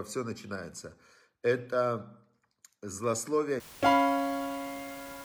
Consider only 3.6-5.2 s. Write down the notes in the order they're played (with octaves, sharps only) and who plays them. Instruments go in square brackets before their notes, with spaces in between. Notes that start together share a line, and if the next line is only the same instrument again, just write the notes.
[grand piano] C#4 F5 B5